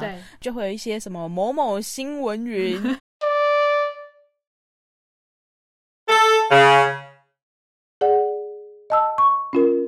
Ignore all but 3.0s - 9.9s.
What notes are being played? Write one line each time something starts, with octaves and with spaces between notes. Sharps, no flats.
D5
A4
C#3
G#4 D5 F#5
D#5 A5 E6
C#6
C#4 F4 A#4